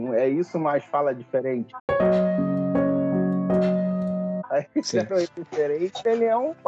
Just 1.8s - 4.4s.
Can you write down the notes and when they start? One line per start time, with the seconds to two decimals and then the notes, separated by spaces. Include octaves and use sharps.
1.89 C#5
2.00 F#3 D#5
2.38 C#3
2.75 C#3 C#5
3.12 F#3
3.50 F#3 D#5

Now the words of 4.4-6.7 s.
Aí fizeram diferente, ele é um